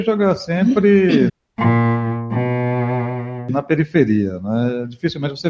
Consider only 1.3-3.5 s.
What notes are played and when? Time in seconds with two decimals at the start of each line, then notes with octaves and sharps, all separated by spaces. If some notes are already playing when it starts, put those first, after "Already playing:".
1.59 A#2
2.32 B2